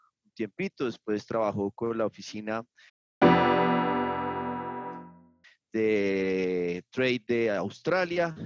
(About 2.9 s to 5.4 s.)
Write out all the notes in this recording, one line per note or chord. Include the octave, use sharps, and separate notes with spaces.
F2 C3 B3 D4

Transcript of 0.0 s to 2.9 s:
un tiempito. Después trabajó con la oficina